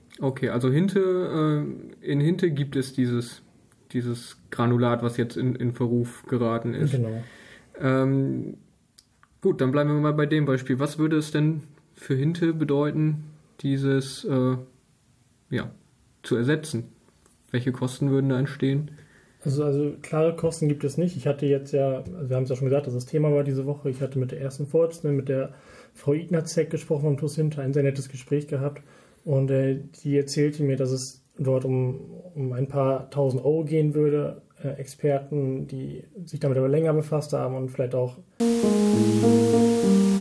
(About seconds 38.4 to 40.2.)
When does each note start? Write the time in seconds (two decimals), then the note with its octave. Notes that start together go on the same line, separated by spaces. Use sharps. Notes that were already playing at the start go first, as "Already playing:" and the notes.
Already playing: A#3
38.63 G#3
38.93 A2
39.23 A#3
39.53 A#3
39.83 G3